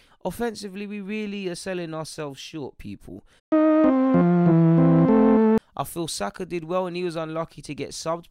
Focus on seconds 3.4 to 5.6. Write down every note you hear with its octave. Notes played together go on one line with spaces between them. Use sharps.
D#4
C4
F3
E3
C4
A3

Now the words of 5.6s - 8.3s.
I feel Saka did well and he was unlucky to get subbed.